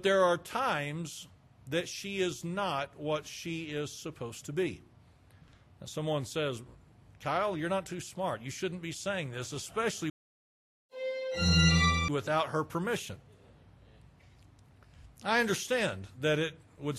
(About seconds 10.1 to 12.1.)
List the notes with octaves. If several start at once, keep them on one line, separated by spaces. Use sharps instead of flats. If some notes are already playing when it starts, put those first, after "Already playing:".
C5
E2 F3 F6 B6
D6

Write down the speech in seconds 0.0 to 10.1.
there are times that she is not what she is supposed to be. Now, someone says, Kyle, you're not too smart. You shouldn't be saying this, especially